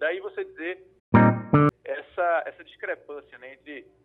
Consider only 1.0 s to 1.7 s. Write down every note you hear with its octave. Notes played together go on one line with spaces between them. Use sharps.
A#2 G3 C4 D#4
D3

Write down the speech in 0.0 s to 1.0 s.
Daí você dizer